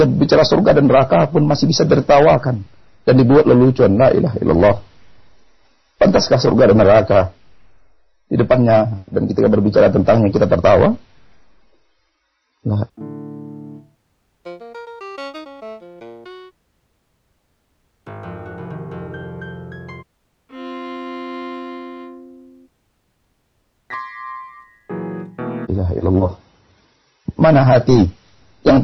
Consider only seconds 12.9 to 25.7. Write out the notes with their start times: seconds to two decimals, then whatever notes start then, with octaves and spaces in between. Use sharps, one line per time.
12.97 A2 D3
14.45 F3
14.60 A#3
14.74 A#4
14.87 A#4
15.01 G4
15.18 C#4
15.34 D#4
15.46 C#4
15.62 A3
15.81 F3
16.01 A#2
16.25 F#4
18.06 G#1
18.23 F2
18.45 F#4
18.58 C2
18.70 D#3
18.91 F2
19.14 G6
19.41 G6
19.72 G#6
19.88 C6
20.51 C4 F4
23.90 C6 D6 G#6 A#6 B6
24.89 A#2 E3 F#3 G#4
25.38 B2 E3 A3 A#3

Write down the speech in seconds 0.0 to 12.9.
bicara surga dan neraka pun masih bisa tertawakan. Dan dibuat lelucon. La ilaha illallah. Pantaskah surga dan neraka? Di depannya dan ketika berbicara tentangnya kita tertawa. La